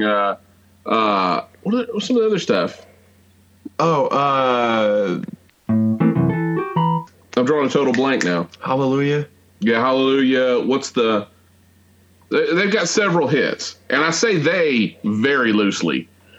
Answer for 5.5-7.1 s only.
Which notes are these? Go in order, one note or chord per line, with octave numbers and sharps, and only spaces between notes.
A2
E3 A3 A#3 C4
F#2 C3 E3
E3 A4
F#4 G4
E3 A#5 B5